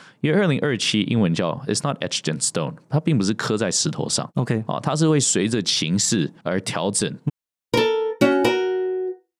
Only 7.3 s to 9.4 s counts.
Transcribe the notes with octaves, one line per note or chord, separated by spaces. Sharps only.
A4 A#4
C#4 F#4
F#4 A#4